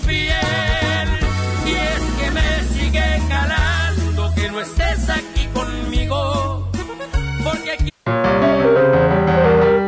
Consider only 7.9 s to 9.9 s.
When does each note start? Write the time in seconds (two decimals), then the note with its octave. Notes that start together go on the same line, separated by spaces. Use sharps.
8.06 A#2 C#5
8.24 C2
8.41 C#4 E5
8.52 C#5
8.59 C3
8.64 A#4
8.76 C#3 C5
8.93 E2
9.10 G3 C#5
9.27 E2 C#5
9.36 C5
9.44 C2 A#4
9.61 G3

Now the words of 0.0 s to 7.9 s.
piel. Y es que me sigue calando que no estés aquí conmigo. Porque aquí